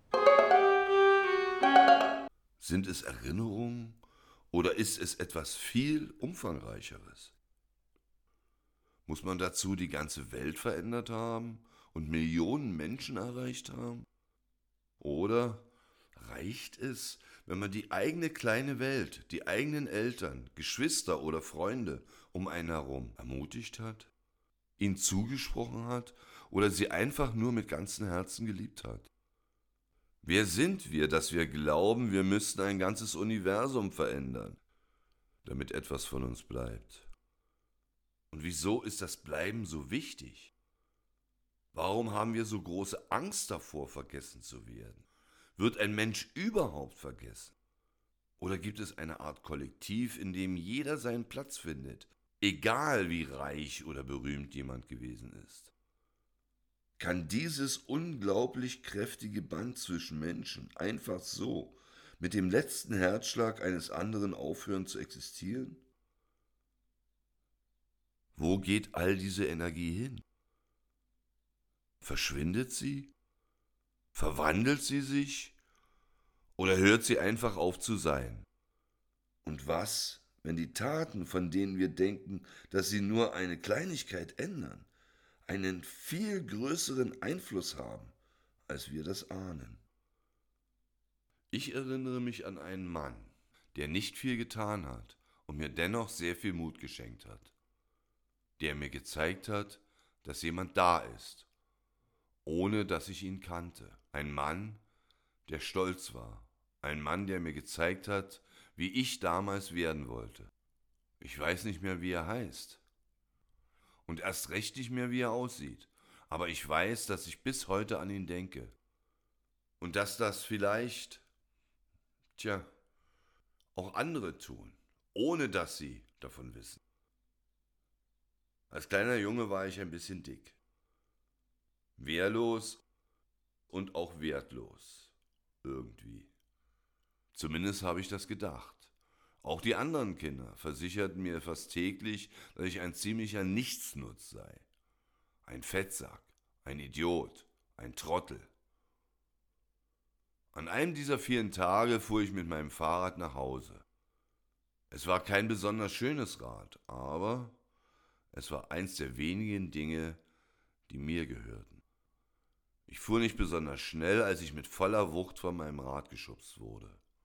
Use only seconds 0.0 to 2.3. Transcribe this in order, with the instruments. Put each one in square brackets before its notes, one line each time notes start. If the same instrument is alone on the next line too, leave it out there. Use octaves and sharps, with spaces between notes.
[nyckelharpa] G#4 [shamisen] C5
[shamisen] C#5
E5
[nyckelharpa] G4 [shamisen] F#5
[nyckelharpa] G4
F#4
[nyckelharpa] C#4 [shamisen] G5
[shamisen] F#5
F5
E5